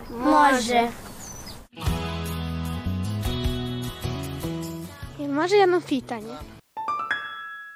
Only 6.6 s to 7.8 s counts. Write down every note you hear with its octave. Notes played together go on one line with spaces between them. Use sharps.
A5
D6
E6
G#6